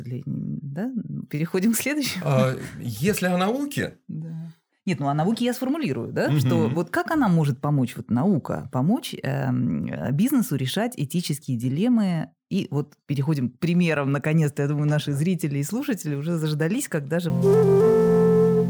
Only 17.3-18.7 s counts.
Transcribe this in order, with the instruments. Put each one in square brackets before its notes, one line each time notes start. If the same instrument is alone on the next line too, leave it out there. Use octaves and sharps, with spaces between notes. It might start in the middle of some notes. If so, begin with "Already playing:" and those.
Already playing: [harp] C3 F3 A#3
[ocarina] G4
A4
G4
[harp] C3 F3 A#3 [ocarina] A4